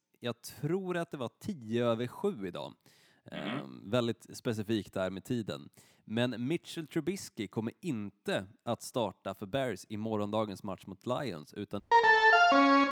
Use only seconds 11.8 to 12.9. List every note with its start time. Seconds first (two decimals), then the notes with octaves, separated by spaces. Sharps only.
11.91 A#4
12.04 A4
12.33 F5
12.52 C#4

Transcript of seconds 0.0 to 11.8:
jag tror att det var 10 över 7 idag. Eh, väldigt specifikt där med tiden. Men Mitchell Trubisky kommer inte att starta för Bears i morgondagens match mot Lions, utan